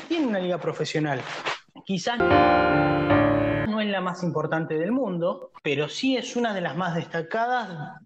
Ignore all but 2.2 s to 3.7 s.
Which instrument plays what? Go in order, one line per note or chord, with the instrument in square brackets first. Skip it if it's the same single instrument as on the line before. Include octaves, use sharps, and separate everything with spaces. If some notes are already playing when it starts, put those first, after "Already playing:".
Already playing: [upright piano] D#2 F3 F4 G4
D#2 D4
D3
A1 D4
D3